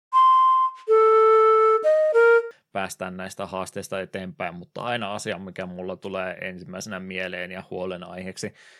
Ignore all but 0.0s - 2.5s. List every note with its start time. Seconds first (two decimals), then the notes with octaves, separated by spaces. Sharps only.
0.13 C6
0.88 A4
1.84 D#5
2.14 A#4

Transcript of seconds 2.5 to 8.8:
päästään näistä haasteista eteenpäin, mutta aina asia, mikä mulla tulee ensimmäisenä mieleen ja huolenaiheeksi,